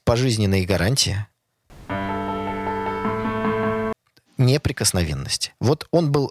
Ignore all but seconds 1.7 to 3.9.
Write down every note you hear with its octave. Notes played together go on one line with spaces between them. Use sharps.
G2
A4
A4
A4
A4
A4
A2
A3
A2
A2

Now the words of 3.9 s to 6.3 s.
неприкосновенности. Вот он был